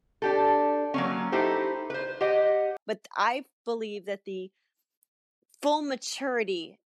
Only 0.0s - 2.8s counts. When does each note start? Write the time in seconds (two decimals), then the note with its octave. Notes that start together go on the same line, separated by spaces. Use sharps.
0.22 D4 G4 A4
0.94 F#3 A#3 C#4
1.32 D#4 E4 G4 A4 C5
1.90 B4 C5
2.21 G4 C5 D#5 F#5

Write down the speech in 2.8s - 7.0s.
But I believe that the full maturity